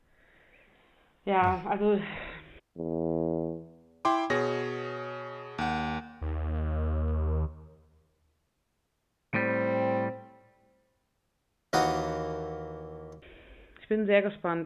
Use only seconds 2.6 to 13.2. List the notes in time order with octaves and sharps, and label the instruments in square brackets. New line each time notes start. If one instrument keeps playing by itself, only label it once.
[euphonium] E2
[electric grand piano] E4 G5 C6 D6
B2 G#4 C#5 A#6
D#2 F#5
[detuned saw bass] D#2
[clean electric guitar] A2 G3 [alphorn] C4
[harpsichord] D#2 E3 A#3 F#4 F#5 D#6